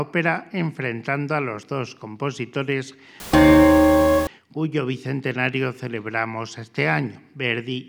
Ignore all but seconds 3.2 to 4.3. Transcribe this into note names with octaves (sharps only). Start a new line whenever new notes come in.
D#2 C3 C4 D#4 C#5